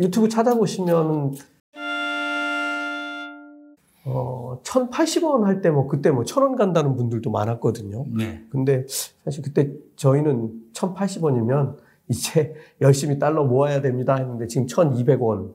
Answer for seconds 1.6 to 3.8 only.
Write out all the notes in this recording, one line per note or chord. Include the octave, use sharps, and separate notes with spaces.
D4 F5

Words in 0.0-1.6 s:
유튜브 찾아보시면